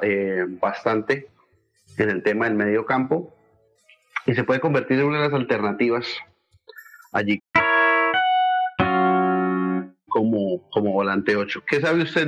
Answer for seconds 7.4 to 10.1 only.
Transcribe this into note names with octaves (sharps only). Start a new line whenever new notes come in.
E4 A#4 C#5
F#5
F#3 C#4 F4 F#4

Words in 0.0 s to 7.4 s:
eh, bastante en el tema del medio campo y se puede convertir en una de las alternativas allí